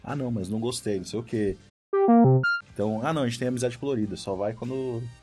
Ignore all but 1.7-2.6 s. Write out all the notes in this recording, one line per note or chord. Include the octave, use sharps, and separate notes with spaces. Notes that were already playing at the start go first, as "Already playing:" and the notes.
G4
A#3
C3
F6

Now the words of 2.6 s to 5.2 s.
Então, ah, não, a gente tem amizade colorida, só vai quando.